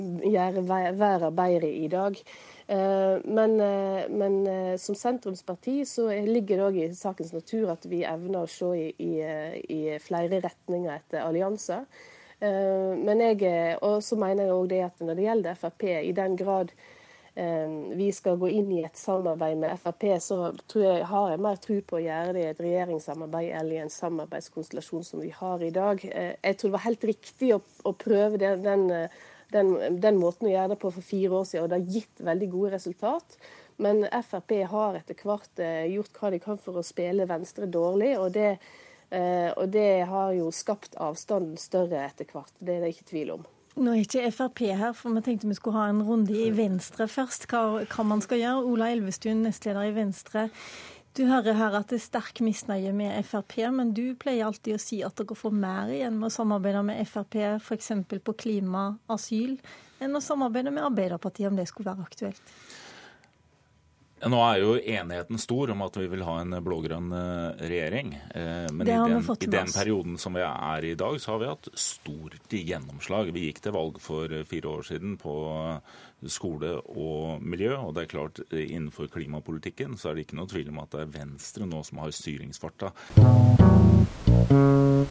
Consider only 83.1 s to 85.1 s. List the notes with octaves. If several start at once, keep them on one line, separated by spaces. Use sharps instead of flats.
G#2 B2
E2 A2 F#3 G3
A#1
C#3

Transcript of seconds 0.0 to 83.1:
gjør verden bedre i dag. Men, men, som sentrumsparti så ligger det òg i sakens natur at vi evner å se i, i, i flere retninger etter allianser. Men jeg, og så mener jeg òg det at når det gjelder Frp, i den grad vi skal gå inn i et samarbeid med Frp, så jeg, har jeg mer tro på å gjøre det i et regjeringssamarbeid eller i en samarbeidskonstellasjon som vi har i dag. Eh, jeg tror det var helt riktig å, å prøve den, den, den, den, måten å gjøre det på for fire år siden, og det har gitt veldig gode resultat. Men Frp har etter hvert eh, gjort hva de kan for å spille Venstre dårlig. og det, eh, og det har jo skapt avstanden større etter hvert. Det er det ikke tvil om. Nå er ikke Frp her, for vi tenkte vi skulle ha en runde i Venstre først. Hva, hva man skal gjøre. Ola Elvestuen, nestleder i Venstre. Du hører her at det er sterk misnøye med Frp, men du pleier alltid å si at dere får mer igjen med å samarbeide med Frp, f.eks. på klima, asyl, enn å samarbeide med Arbeiderpartiet om det skulle være aktuelt. Nå er jo enigheten stor om at vi vil ha en blå-grønn eh, regjering. Eh, men i den, i den, perioden som vi er i dag, så har vi hatt stort gjennomslag. Vi gikk til valg for fire år siden på skole og miljø. Og det er klart, innenfor klimapolitikken så er det ikke noe tvil om at det er Venstre nå som har styringsfarta